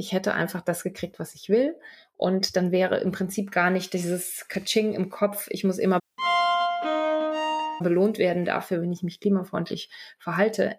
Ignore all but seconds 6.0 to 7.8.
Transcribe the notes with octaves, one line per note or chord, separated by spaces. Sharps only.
F5 C6
D#4
A#5